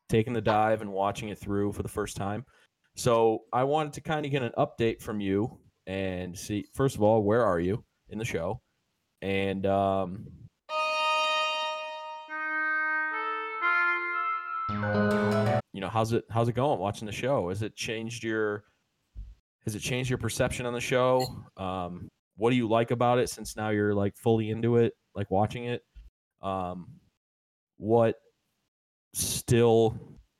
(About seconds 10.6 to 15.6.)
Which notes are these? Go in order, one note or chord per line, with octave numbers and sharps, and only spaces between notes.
D#5 A#5
D#4
A4
F4
E6
G#2
C5 F#6
G#3
A2 A4
E4 E5
A#2 F#4 D5